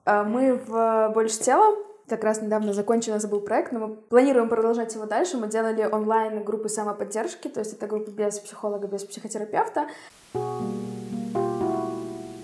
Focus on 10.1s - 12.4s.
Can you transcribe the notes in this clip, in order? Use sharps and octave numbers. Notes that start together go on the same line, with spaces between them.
B2 F#4 G#4
G3 A#3
B2
G3 A#3
B2 F4 G4
G#3 E4 F#4